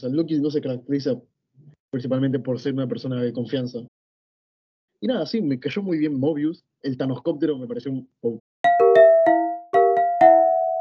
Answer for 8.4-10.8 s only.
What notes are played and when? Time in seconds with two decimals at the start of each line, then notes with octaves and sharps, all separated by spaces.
8.64 F5
8.80 G4 A#4
8.96 E5
9.27 E4 F5
9.73 G4 A#4 F5
9.97 F5
10.21 E4 E5 F#5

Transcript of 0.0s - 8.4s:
O sea, Loki no se caracteriza principalmente por ser una persona de confianza. Y nada, sí, me cayó muy bien Mobius. El Thanoscóptero me pareció un,